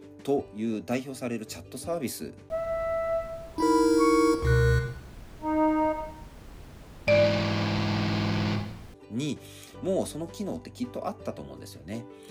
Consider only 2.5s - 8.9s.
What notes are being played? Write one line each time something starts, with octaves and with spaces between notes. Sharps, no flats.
E5
D#4 E4 A#4 B5
C#6
C#2 B2 A#4 F#6
D#4
G#2 E3 D5